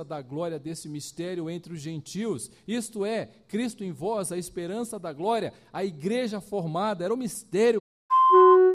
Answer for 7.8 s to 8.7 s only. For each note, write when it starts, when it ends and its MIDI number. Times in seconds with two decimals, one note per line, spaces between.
8.11 8.53 84
8.32 8.69 66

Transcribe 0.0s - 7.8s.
da glória desse mistério entre os gentios, isto é, Cristo em vós, a esperança da glória, a igreja formada, era um mistério